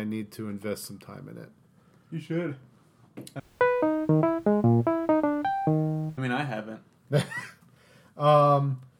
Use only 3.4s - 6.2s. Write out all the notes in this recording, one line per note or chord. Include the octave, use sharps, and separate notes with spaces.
B4
D#4
D#3
E4
G#3
A#2
E4
D#4
D4
G5
D#3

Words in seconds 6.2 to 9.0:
mean, I haven't. Um,